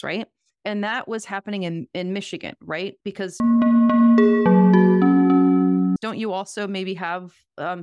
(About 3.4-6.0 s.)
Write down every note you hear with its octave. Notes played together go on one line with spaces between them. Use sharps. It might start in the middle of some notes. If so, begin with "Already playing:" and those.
Already playing: A#3
A#3
A#3
G#4
F#3
F#4
C#4
C#4